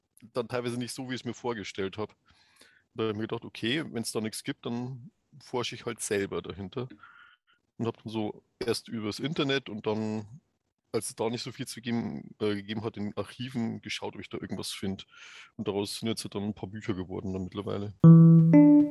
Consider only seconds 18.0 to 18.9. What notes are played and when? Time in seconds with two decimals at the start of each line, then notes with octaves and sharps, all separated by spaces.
18.04 E3
18.54 D4